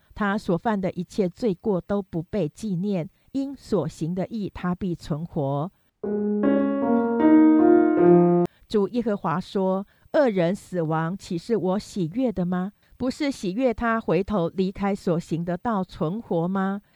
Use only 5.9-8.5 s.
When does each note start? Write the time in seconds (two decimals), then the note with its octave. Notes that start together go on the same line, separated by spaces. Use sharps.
6.03 G#3
6.43 C#4
6.82 A#3
7.20 D#4
7.59 F4
7.97 F3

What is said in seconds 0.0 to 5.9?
他所犯的一切罪过都不被纪念，因所行的义，他必存活。